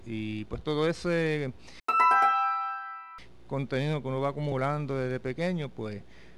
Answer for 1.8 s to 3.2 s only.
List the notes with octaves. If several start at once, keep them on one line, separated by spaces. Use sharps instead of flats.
E6
B5
G5
G5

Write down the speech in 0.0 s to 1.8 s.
Y pues todo ese